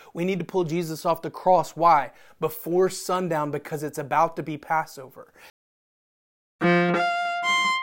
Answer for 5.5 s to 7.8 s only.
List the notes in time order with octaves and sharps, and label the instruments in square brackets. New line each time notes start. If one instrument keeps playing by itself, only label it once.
[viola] F3
F5
C6